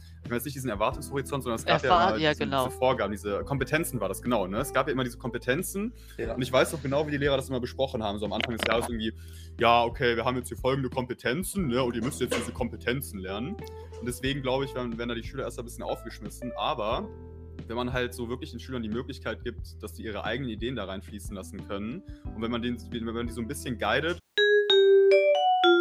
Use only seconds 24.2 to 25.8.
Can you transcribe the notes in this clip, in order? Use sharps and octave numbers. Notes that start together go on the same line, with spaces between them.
G#4
G4
D5
F#5
F4